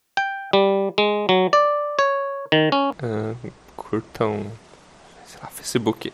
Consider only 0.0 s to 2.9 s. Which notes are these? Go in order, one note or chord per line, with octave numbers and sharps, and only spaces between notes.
G5
G3
G#3
F#3
D5
C#5
D#3
C#4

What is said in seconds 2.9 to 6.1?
Ah, curtam, sei lá, Facebook.